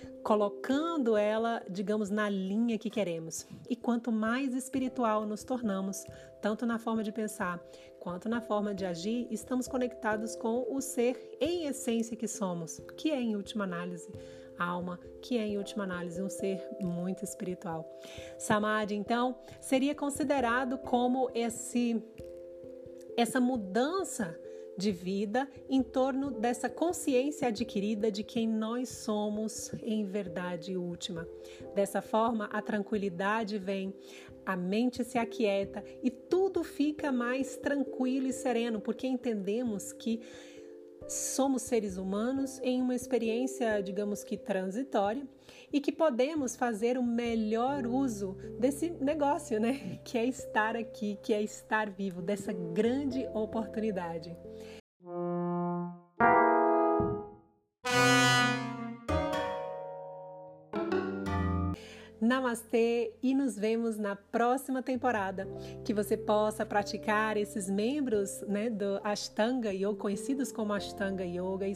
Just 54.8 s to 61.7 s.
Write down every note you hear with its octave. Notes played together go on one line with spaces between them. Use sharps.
F3
A#3 B3 E4 G4 G#4
C3 B3 B4
A#3
E2 D4 D#4 C#5 F#5 A#5 C7
D#3 A#4 B4 C#6 A6
G3 G#3 E4 F4
G2 F#4 F6
F2 F3 D6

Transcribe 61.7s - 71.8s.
Namastê e nos vemos na próxima temporada. Que você possa praticar esses membros né, do Ashtanga Yoga, conhecidos como Ashtanga Yoga, e